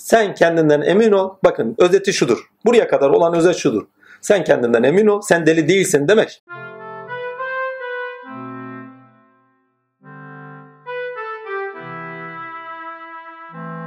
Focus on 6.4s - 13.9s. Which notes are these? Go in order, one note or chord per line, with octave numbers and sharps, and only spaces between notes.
C3 F3 A3 F4
A4
B4
C5
B4
B2 A3 C4
D3 G3 C4
B4
A4
G4
C3 E3 B3 E4
E3 A3 C4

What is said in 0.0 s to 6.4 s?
Sen kendinden emin ol. Bakın özeti şudur. Buraya kadar olan özet şudur. Sen kendinden emin ol. Sen deli değilsin demek.